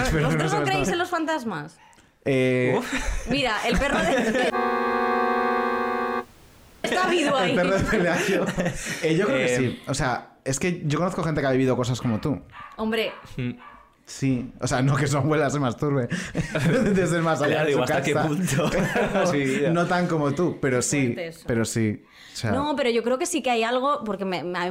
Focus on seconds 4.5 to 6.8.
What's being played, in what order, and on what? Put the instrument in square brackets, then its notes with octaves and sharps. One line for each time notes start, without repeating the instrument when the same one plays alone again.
[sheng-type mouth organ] A#3 B3 F#4 G4 C5 G#5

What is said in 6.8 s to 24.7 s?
está vivo ahí. el perro de Pelayo. Eh, yo creo que Eh, sí. O sea, es que yo conozco gente que ha vivido cosas como tú. Hombre, Sí, o sea, no que su abuela se masturbe desde el más allá de su ¿hasta qué punto no tan como tú, pero sí, pero sí. O sea, No, pero yo creo que sí que hay algo, porque me- a mí